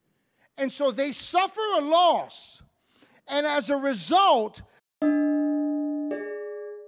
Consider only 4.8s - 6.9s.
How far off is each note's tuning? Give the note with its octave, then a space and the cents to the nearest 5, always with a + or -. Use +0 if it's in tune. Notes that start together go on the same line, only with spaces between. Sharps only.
D4 +0 D#5 +0
G#4 +0 D5 +0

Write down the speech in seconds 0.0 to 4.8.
And so they suffer a loss. And as a result,